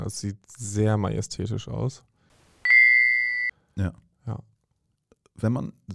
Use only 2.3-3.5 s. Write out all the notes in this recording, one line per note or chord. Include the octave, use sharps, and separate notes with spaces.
B6
C7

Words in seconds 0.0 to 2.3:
Also sieht sehr majestätisch aus.